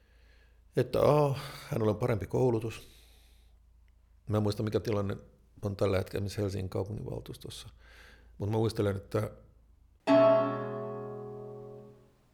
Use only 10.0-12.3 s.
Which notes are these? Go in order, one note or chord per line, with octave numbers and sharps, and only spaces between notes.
B2 G#3 C#4 E5 A5